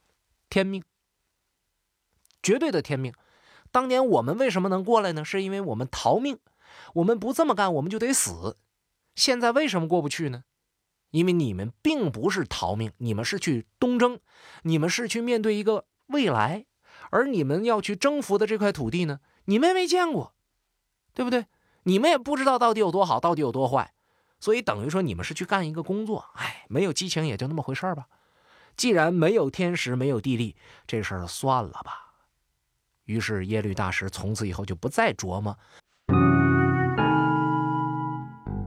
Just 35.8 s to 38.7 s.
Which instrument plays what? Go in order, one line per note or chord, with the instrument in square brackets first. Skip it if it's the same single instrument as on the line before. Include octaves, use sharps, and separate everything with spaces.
[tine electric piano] F#2 D#6 [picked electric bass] C3 E3 [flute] F#4
[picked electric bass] C3 D#3 A3 [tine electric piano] G#5 F6 [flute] B5
[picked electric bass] G1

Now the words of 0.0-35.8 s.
天命，绝对的天命。当年我们为什么能过来呢？是因为我们逃命。我们不这么干，我们就得死。现在为什么过不去呢？因为你们并不是逃命，你们是去东征，你们是去面对一个未来，而你们要去征服的这块土地呢，你们没见过，对不对？你们也不知道到底有多好，到底有多坏，所以等于说你们是去干一个工作。哎，没有激情也就那么回事吧。既然没有天时，没有地利，这事儿算了吧。于是耶律大石从此以后就不再琢磨，